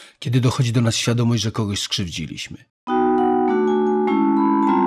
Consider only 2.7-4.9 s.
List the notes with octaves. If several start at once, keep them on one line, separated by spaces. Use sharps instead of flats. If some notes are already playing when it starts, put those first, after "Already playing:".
B3 D#4 F#4 G5
F#5
A3 D4 F#4
G#5
G#5
G#3 C#4 E4 A5
B5
A5
G3 C4 F4 A#5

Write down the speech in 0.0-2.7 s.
kiedy dochodzi do nas świadomość, że kogoś skrzywdziliśmy.